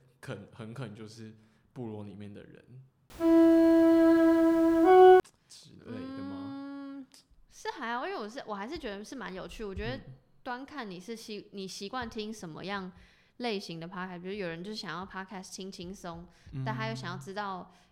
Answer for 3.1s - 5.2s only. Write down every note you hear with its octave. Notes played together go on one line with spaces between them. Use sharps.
E4
F#4